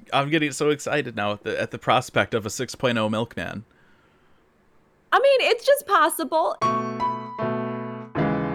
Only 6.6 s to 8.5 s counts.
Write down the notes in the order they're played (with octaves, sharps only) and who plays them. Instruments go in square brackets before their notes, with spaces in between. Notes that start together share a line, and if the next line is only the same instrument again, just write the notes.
[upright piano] B2 A3 C#6
B5
B2 A3
D#2 C#3 E3 G#3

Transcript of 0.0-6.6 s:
I'm getting so excited now at the at the prospect of a 6.0 Milkman. I mean, it's just possible.